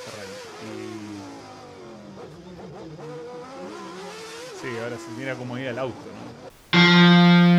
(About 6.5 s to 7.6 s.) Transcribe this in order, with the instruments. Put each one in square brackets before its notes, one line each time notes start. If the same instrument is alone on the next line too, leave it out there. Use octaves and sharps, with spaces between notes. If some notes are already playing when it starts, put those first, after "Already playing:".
[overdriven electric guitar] F3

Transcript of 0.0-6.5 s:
Ferrari. Y... Sí, ahora se mira cómo iba el auto, ¿no?